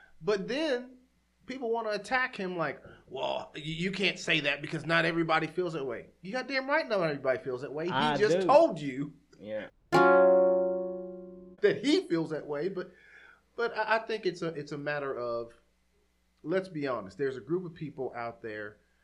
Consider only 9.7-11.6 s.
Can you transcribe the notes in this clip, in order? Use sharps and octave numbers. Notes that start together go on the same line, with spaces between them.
F#3 C#4 F4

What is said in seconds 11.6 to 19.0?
that he feels that way, but but I, I think it's a it's a matter of let's be honest. There's a group of people out there